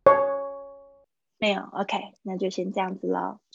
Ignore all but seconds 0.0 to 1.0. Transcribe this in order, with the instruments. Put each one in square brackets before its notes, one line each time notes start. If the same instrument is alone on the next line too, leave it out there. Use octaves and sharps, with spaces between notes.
[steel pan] C#5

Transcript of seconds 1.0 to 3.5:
没有。OK，那就先这样子了。